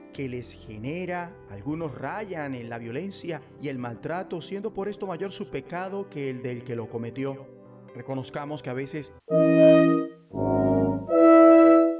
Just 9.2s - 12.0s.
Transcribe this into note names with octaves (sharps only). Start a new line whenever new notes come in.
E3 C#4 A#4 D#5
G#1 F#2 A#4
E4 B4 D5 E5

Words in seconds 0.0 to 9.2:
que les genera, algunos rayan en la violencia y el maltrato, siendo por esto mayor su pecado que el del que lo cometió. Reconozcamos que a veces